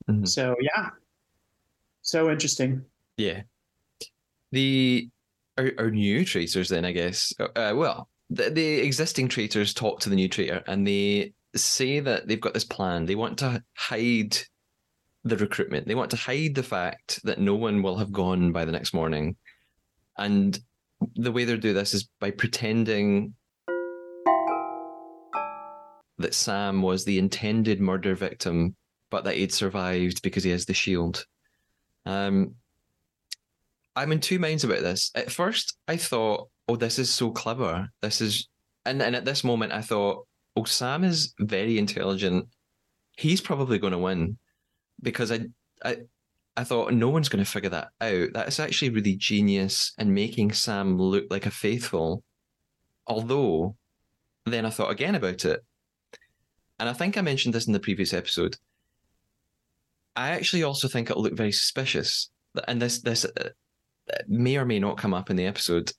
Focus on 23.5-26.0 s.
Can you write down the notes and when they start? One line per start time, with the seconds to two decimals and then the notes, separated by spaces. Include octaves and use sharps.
23.68 F4 C5
24.26 E4 F#4 E5 F5 G5 C6
24.47 A#4 B4 G#5
25.33 D5 G#5 A5 D6 E6